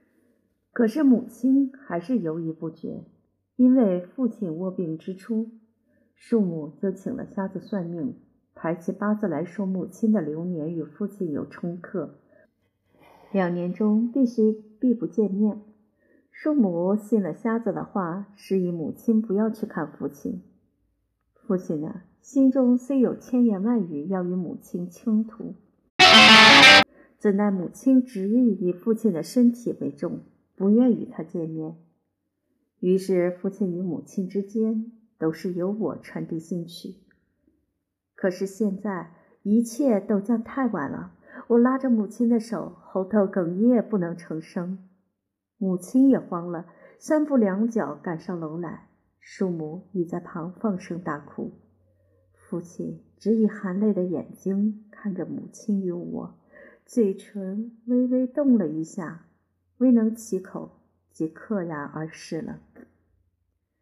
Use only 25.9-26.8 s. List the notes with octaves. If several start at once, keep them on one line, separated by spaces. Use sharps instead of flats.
F#4 E5
A3 C5
G#3 A3
A2 C#3
G2 C4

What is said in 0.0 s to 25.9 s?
可是母亲还是犹豫不决，因为父亲卧病之初，庶母就请了瞎子算命，排起八字来说母亲的流年与父亲有冲克，两年中必须必不见面。叔母信了瞎子的话，示意母亲不要去看父亲。父亲呢，心中虽有千言万语要与母亲倾吐，